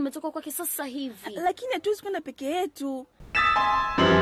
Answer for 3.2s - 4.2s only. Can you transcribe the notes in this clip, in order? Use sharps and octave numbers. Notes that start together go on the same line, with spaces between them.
D#6 E6 A6 B6 E7
G#5 C6 E6
F#2 E3 F3 G3 C6 F#7